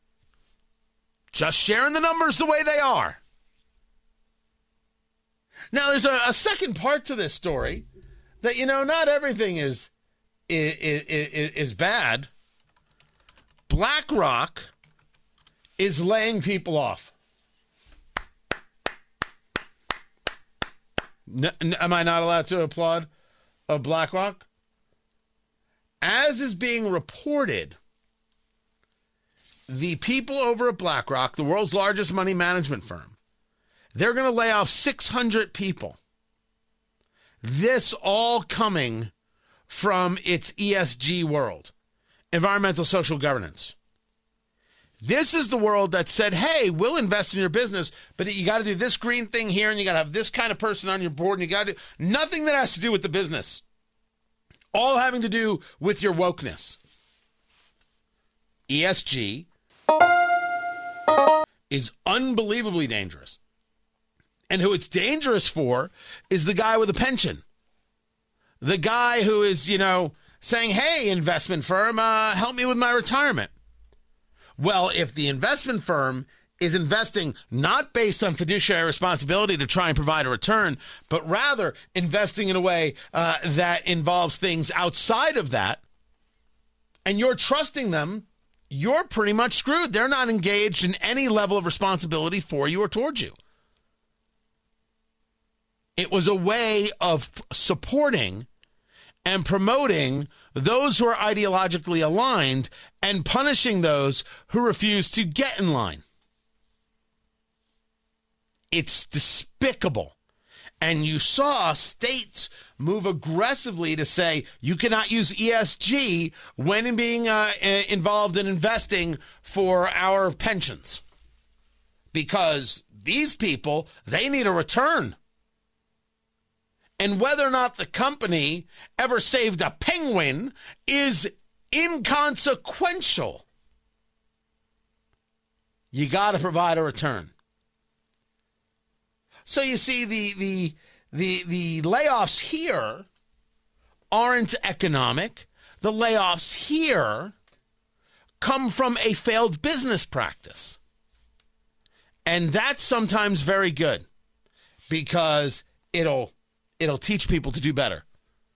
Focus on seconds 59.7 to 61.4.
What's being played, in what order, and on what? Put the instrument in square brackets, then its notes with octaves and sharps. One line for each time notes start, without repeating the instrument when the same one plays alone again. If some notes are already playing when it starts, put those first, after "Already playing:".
[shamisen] D#4
[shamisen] F4 [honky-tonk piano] F5
[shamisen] D#4 [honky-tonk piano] D#5
[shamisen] C#4
D#4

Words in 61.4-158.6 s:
is unbelievably dangerous. And who it's dangerous for is the guy with a pension. The guy who is, you know, saying, hey, investment firm, uh, help me with my retirement. Well, if the investment firm is investing not based on fiduciary responsibility to try and provide a return, but rather investing in a way uh, that involves things outside of that, and you're trusting them, you're pretty much screwed. They're not engaged in any level of responsibility for you or towards you. It was a way of supporting and promoting those who are ideologically aligned and punishing those who refuse to get in line. It's despicable. And you saw states move aggressively to say you cannot use ESG when being uh, involved in investing for our pensions. Because these people, they need a return. And whether or not the company ever saved a penguin is inconsequential. You got to provide a return. So you see the the the the layoffs here aren't economic. The layoffs here come from a failed business practice. And that's sometimes very good because it'll it'll teach people to do better.